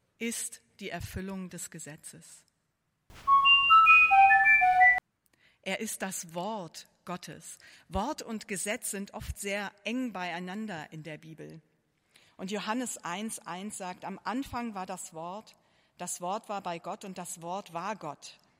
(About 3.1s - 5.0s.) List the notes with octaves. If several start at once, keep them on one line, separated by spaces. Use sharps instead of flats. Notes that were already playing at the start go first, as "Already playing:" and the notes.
C#6
F7
E6
D#7
G5
A6
D7
F#5
B6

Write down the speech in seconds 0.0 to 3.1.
ist die Erfüllung des Gesetzes.